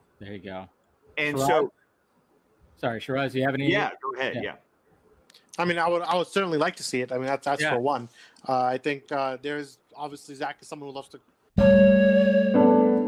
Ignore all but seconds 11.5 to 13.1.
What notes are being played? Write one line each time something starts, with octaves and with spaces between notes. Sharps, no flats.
G3 A3 C#5
B3 D4 A4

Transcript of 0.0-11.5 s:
There you go. And so Sorry, Shiraz, you have any? yeah, go ahead. Yeah. Yeah. I mean, I would, I would certainly like to see it. I mean, that's that's Yeah. for one. Uh, I think uh, there's obviously Zack is someone who loves to